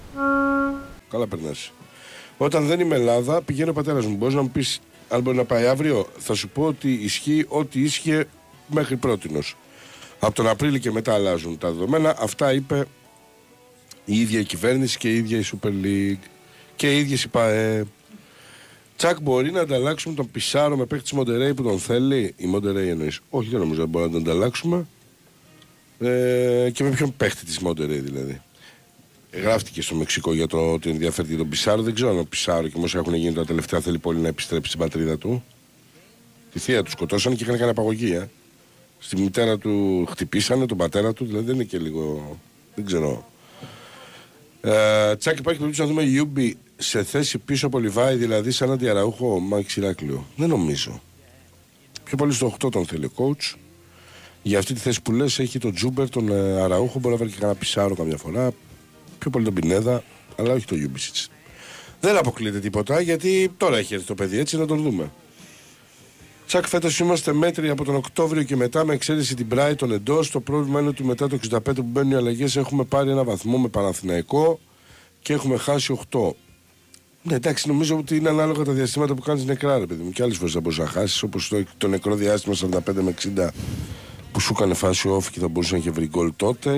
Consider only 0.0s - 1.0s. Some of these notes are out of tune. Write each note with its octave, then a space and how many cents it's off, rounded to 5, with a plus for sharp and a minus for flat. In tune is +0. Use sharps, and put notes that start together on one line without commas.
C#4 -5